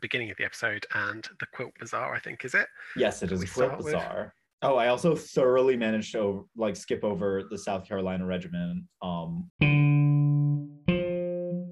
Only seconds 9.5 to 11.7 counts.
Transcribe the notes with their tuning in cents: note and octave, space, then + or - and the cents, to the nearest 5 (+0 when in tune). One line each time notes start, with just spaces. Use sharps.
D3 -15
F3 +15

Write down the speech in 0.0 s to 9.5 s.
beginning of the episode and the quilt bazaar i think is it yes, it is Quilt start with- Bazaar. Oh, I also thoroughly managed to like skip over the South Carolina Regiment, um,